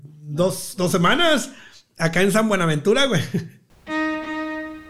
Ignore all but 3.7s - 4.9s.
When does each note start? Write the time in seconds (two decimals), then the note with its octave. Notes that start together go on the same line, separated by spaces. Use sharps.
3.87 D#4
4.24 D#4